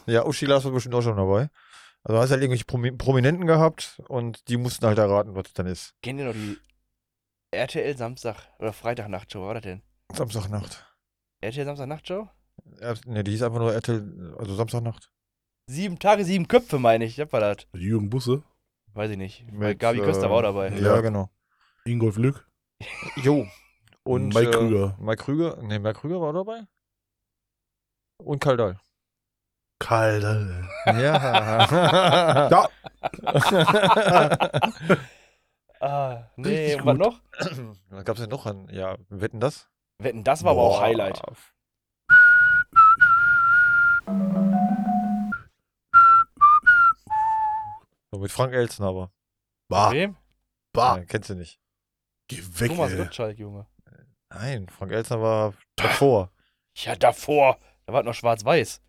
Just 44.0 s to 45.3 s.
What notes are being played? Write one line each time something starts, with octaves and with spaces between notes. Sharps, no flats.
G3
F3
F3
G3
G#3
A#3
G#3
G#3